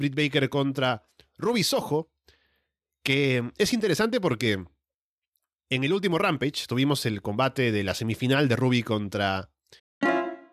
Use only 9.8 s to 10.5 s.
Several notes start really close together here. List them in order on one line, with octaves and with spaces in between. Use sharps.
C#4 F4 E4